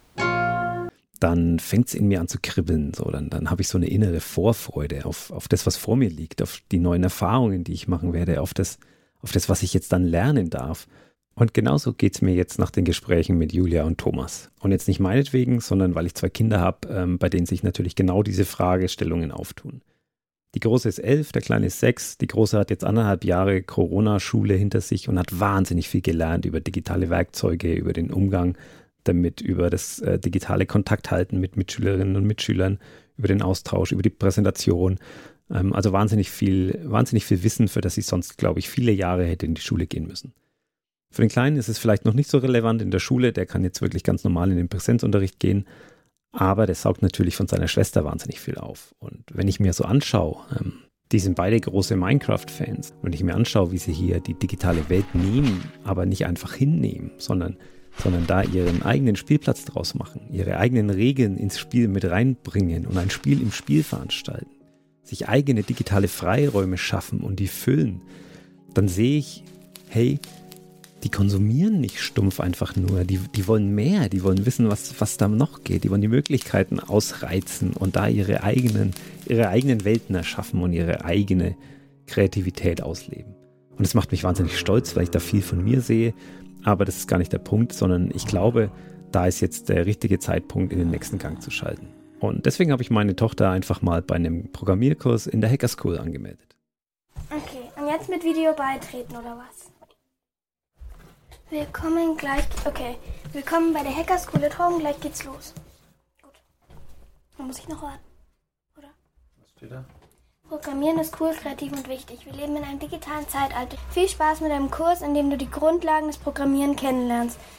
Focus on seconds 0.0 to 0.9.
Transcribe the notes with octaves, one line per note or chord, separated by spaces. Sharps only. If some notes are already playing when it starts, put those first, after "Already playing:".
A#1 F4 C#5 G#5